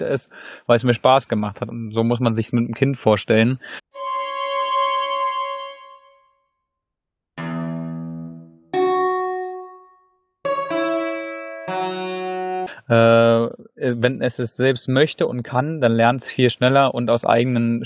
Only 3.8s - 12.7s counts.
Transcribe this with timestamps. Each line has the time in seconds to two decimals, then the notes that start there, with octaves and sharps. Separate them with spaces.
3.97 C#5 C6
7.38 E2
8.73 F#4
10.45 C#5
10.70 E4
11.68 F#3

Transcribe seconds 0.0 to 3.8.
es, weil es mir Spaß gemacht hat. Und so muss man sich mit einem Kind vorstellen.